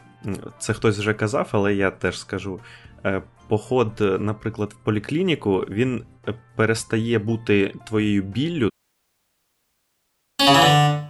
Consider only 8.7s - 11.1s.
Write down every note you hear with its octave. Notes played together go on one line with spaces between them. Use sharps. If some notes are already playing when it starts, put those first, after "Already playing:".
C#4
C#3
E3
D3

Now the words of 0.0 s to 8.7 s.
це хтось вже казав, але я теж скажу. Е, поход, наприклад, в поліклініку, він перестає бути твоєю біллю.